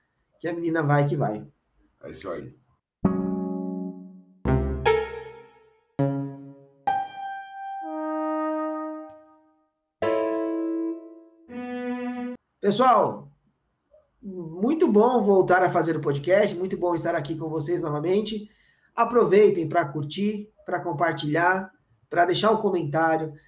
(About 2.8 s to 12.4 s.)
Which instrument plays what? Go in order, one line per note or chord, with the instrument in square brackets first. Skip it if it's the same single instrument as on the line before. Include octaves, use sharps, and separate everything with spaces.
[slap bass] F#3 G#3 C#4
[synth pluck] C#2 C3
A4 A#4 G#5
C#3
[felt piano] G5
[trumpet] D#4
[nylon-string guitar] E4 F4 A4 C#5 D#5 E5
[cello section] B3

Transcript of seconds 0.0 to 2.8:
Que a menina vai que vai. É isso aí.